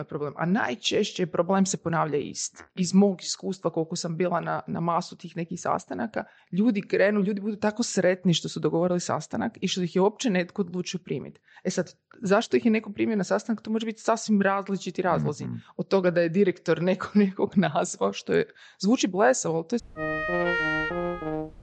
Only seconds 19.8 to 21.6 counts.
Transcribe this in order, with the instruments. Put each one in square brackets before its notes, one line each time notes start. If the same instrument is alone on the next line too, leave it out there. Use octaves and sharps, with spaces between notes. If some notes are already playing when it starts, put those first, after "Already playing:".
[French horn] D#3 [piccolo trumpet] D#5
[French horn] F3
[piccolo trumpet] A#4
[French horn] D#3
[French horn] F3 [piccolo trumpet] G#4
[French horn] D#3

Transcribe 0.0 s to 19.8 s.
problem, a najčešće problem se ponavlja ist. Iz mog iskustva koliko sam bila na, na masu tih nekih sastanaka, ljudi krenu, ljudi budu tako sretni što su dogovorili sastanak i što ih je uopće netko odlučio primiti. E sad, zašto ih je neko primio na sastanak, to može biti sasvim različiti razlozi. Od toga da je direktor nekog nekog nazvao, što je, zvuči blesavo, ali to je